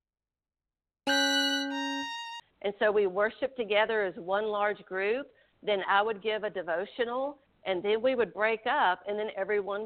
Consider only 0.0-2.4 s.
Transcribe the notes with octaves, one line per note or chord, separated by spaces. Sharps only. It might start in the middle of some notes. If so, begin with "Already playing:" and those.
C#4 F#6 G6 B6
A#5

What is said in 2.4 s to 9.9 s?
And so we worshiped together as one large group. Then I would give a devotional, and then we would break up, and then everyone